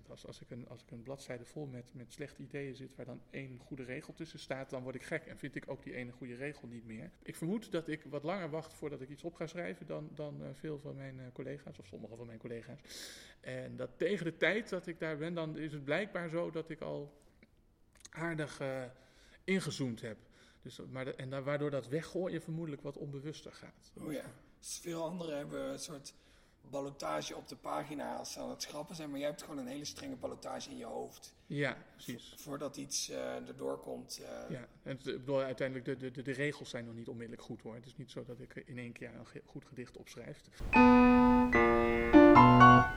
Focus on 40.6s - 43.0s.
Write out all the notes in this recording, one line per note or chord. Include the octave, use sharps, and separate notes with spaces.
B3 A5 D#7
A#2 B6
D4 F4
B2 F5 A5 C6 E6
F#5 C#6 F#6